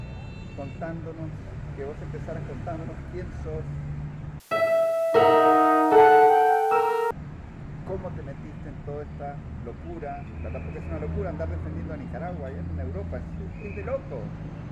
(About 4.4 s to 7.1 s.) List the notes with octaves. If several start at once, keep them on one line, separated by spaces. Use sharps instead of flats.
E5
D#4 A#4 E5 F#5
A4 F#5
G5
A#4 E6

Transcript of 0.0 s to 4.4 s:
contándonos, que vos empezaras contándonos quién sos,